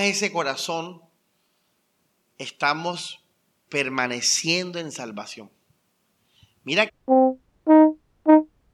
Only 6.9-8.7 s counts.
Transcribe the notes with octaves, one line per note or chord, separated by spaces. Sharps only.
C4
D#4
D#4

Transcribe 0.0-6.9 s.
ese corazón, estamos permaneciendo en salvación. Mira